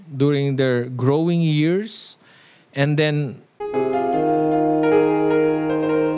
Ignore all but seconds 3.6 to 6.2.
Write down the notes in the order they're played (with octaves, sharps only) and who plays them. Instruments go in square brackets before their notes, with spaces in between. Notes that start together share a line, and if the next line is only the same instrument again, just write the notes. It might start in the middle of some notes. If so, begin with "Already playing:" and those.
Already playing: [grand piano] G#4
[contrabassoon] C3 [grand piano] G#4
[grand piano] F4
[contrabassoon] D#3 [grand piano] F4
[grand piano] F4
A#4
G#4
A#4
C5
C5
A#4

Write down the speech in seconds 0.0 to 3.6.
during their growing years and then